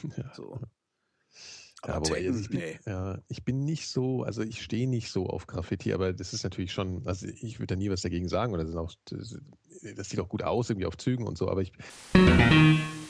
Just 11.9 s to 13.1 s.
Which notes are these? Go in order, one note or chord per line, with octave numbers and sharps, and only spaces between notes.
F#3
E2
A#2
D#3